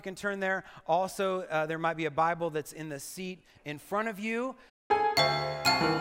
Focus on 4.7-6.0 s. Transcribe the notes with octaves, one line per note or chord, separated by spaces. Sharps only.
G#4 A4 G#5
D2 C5 E5 F5
C2 F5 A5 F6 D#7
D#3 E3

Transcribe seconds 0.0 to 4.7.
can turn there. Also, uh, there might be a Bible that's in the seat in front of you.